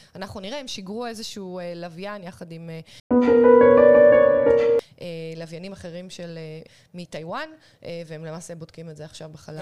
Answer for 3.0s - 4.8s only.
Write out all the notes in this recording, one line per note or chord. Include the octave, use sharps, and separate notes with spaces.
B3
A#4
B4
C#5
D5
D5
C#5
A#4